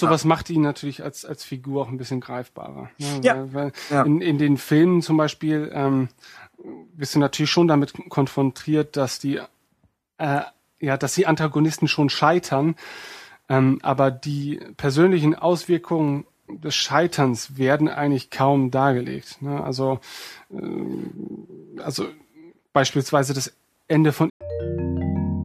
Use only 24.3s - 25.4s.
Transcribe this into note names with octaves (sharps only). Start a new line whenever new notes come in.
F2 D5
A#4
D3 F3 F4
F2 C4
D#3 G3
F2 A#3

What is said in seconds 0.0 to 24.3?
sowas macht ihn natürlich als, als Figur auch ein bisschen greifbarer. Ne? Ja. Weil, weil Ja. In, in den Filmen zum Beispiel ähm, bist du natürlich schon damit konfrontiert, dass die äh, ja, dass die Antagonisten schon scheitern, ähm, aber die persönlichen Auswirkungen des Scheiterns werden eigentlich kaum dargelegt. Ne? Also, ähm, also beispielsweise das Ende von